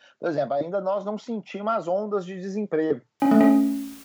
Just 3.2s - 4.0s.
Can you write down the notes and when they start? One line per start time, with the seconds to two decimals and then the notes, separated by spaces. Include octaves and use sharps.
3.22 C#4
3.31 A3
3.41 C#4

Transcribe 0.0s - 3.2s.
Por exemplo, ainda nós não sentimos as ondas de desemprego,